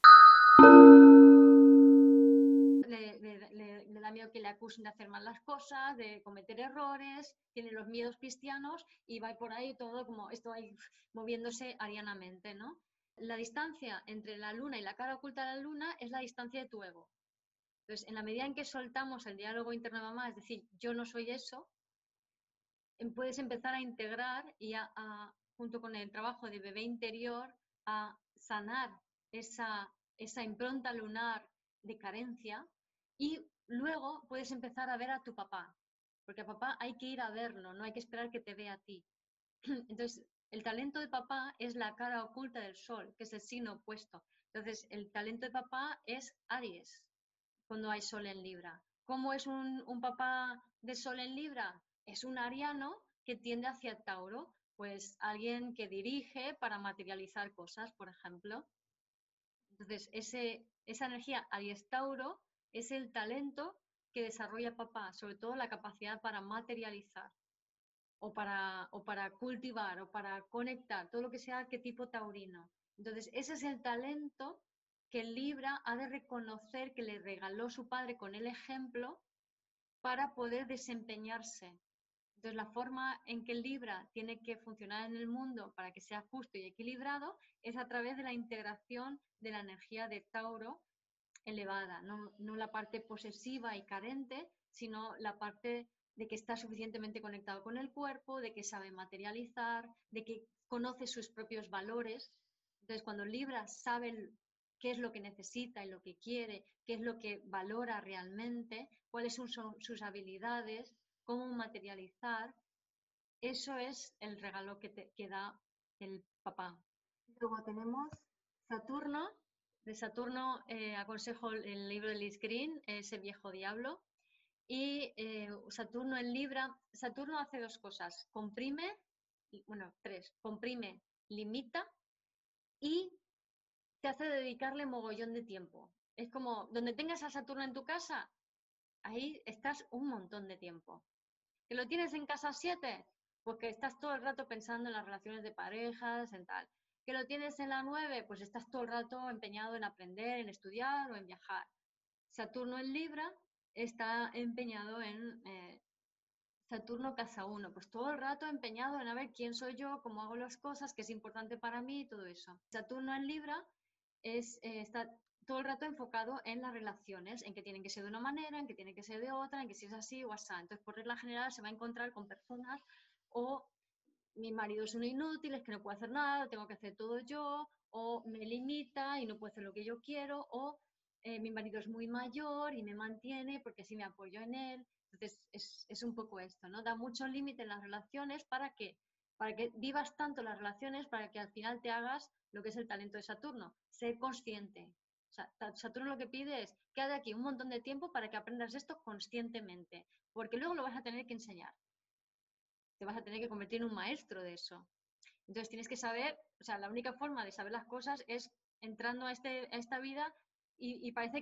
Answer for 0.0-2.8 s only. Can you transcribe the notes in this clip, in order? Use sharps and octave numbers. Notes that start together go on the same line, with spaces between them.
D#6 E6 F#6
C#4 A#4